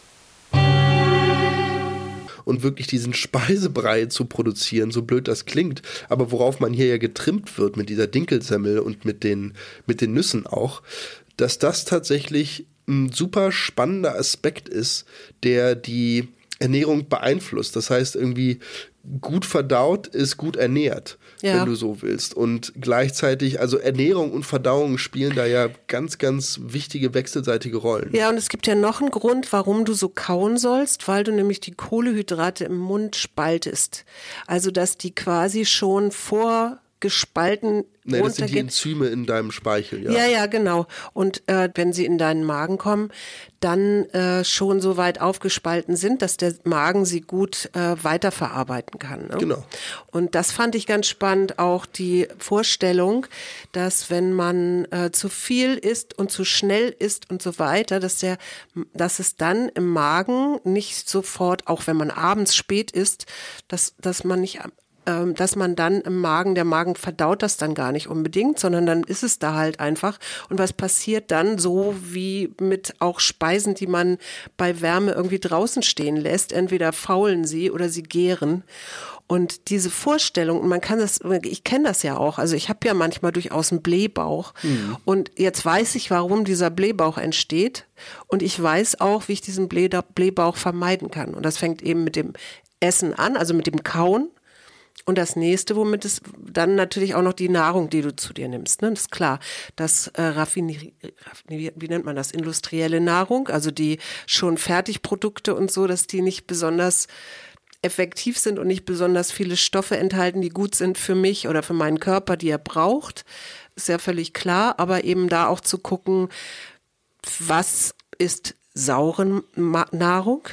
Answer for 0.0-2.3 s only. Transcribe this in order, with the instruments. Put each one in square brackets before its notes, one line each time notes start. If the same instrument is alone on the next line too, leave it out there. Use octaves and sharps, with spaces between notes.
[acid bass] G2 [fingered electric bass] C#3 [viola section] C#4 F#4 [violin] G4